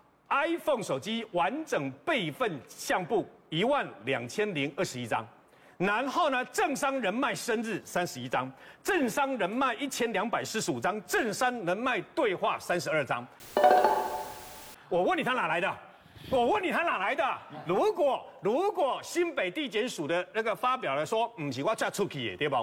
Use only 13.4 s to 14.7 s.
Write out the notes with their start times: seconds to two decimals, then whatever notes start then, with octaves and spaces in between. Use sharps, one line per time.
13.57 D5
13.64 F#5
13.71 C5
13.77 C#5
13.84 A5